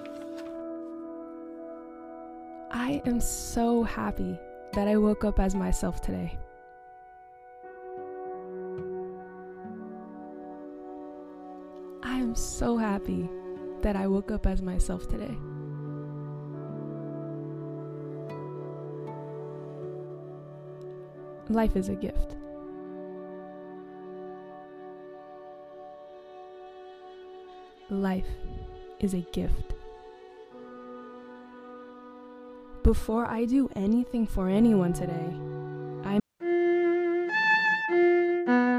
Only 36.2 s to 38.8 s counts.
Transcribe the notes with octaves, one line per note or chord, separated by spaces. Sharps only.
F4
A5
F4
B3